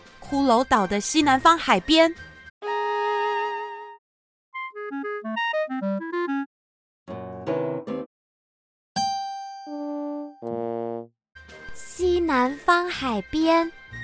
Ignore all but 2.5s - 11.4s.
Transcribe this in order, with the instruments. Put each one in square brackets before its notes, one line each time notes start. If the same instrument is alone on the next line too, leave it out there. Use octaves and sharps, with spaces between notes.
[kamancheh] G#4 A#5
[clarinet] C6
G#4
C#4
G#4
A3
A#5
D#5
C4
G3
E4
F4
C#4
[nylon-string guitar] F#2 A#2
C3 D#3 C#4 D4 E4 B4
D#2 C4 B4 D5
[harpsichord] G5
[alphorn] D4
A#2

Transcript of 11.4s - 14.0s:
西南方海边，